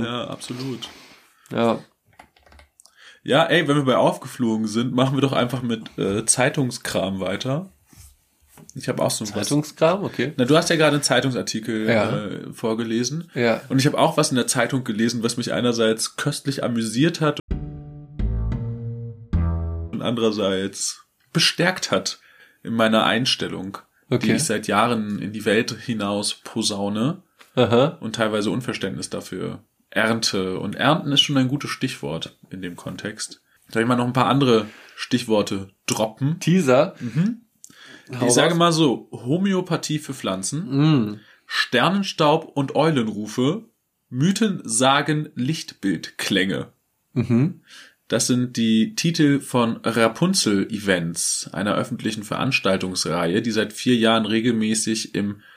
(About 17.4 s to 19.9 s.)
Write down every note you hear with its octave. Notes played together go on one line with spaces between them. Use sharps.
D3
A1
A#2
E2